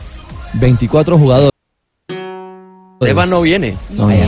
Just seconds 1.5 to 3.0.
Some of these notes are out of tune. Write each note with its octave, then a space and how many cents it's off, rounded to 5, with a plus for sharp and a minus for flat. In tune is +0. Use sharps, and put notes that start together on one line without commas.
F#3 +20